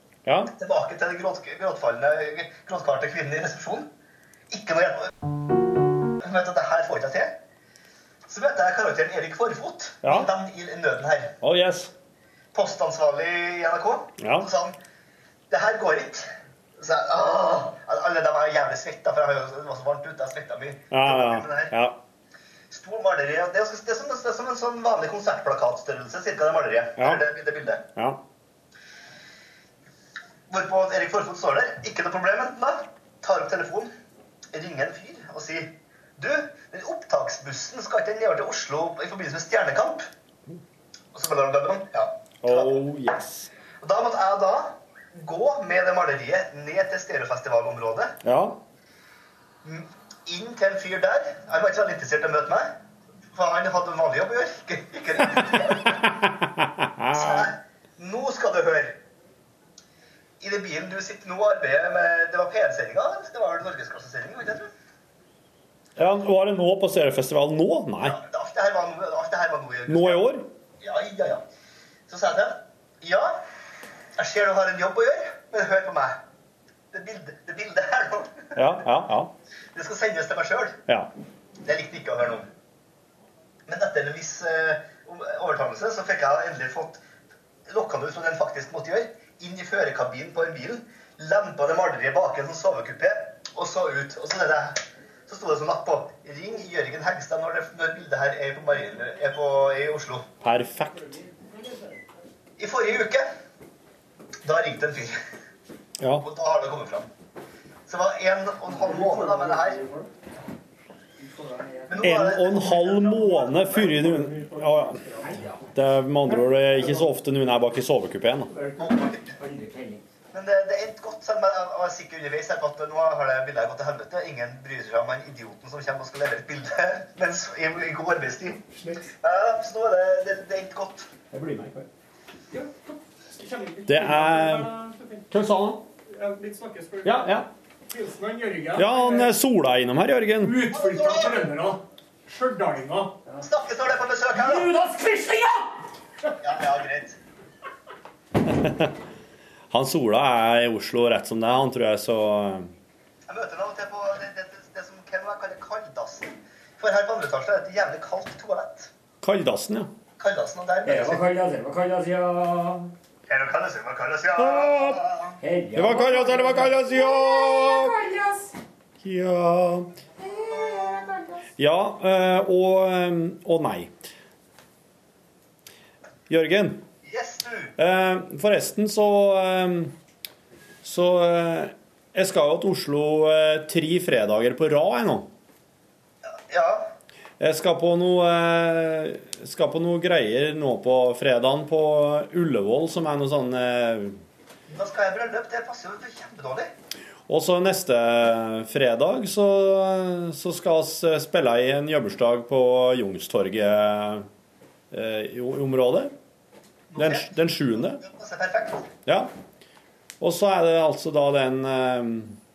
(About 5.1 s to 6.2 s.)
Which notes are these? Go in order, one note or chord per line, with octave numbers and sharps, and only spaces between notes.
D3
F3 A#3 F#4
D3 F#4
A#3